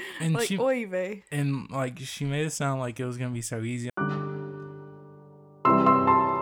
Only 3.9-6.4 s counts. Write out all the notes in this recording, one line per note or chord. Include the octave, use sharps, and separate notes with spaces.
D3 G3 D6 F#6
C3 E3 G3 C6 E6
C6 E6
A5 C6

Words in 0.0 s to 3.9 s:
And like she- oy vey. And like she made it sound like it was gonna be so easy.